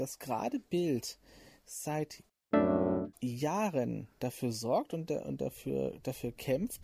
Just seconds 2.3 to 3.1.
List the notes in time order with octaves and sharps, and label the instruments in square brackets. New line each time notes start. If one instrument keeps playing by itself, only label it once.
[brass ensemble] C2 F#2 A2 [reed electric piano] A3 D4 E5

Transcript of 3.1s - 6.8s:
Jahren dafür sorgt und, und dafür, dafür kämpft,